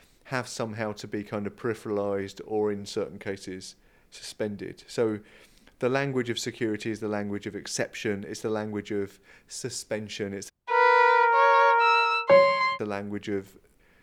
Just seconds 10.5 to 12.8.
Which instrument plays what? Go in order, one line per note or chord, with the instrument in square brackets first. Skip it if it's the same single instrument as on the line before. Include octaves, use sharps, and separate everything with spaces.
[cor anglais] A#4 [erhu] B4
[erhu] C#5
E6
[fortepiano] C#5 [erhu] C6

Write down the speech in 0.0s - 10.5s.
have somehow to be kind of peripheralized or in certain cases suspended. So the language of security is the language of exception, it's the language of suspension, it's